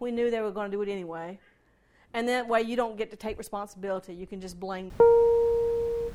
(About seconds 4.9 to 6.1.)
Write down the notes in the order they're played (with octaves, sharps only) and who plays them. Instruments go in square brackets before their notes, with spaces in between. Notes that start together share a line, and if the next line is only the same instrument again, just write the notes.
[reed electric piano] A#4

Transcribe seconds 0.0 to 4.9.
we knew they were going to do it anyway. And that way you don't get to take responsibility. You can just blame